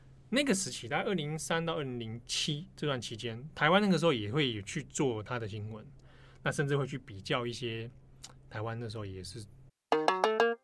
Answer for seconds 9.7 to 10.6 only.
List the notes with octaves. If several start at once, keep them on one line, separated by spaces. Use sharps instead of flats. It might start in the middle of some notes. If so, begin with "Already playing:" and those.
D#3
F#3
A3
A#3